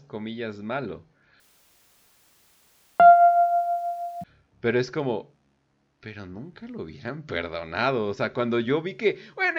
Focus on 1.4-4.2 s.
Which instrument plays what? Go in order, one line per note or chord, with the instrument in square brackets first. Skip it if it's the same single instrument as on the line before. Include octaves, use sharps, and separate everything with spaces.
[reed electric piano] F5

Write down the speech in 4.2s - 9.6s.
pero es como, pero nunca lo hubieran perdonado. O sea, cuando yo vi que, bueno,